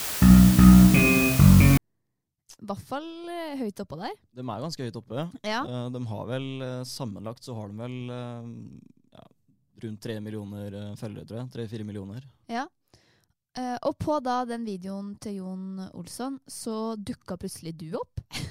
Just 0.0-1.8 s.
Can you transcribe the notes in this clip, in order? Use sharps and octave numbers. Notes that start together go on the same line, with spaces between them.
B1
B1
C3
F#1
C#3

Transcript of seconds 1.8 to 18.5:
I hvert fall eh, høyt oppå der. De er ganske høyt oppe. Ja. Eh, De har vel eh, sammenlagt så har de vel ja, rundt tre millioner følgere, tror jeg. Tre-fire millioner. ja. Og på da den videoen til Jon Olsson, så dukka plutselig du opp.